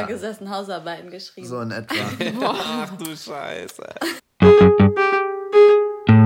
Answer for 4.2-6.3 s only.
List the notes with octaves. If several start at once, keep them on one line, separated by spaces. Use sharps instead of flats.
F#2 G#4
F#2
G2
G4
G#4
A2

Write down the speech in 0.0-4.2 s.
da gesessen, Hausarbeiten geschrieben. so in etwa. Ach du Scheiße.